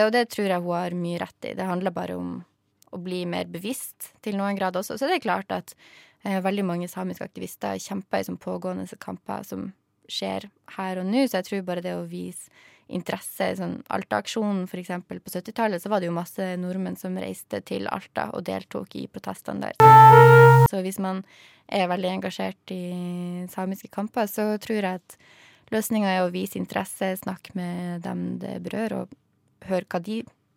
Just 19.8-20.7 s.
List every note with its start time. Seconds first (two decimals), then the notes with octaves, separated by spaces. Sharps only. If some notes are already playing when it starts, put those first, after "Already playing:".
Already playing: C3 A4
20.11 A#4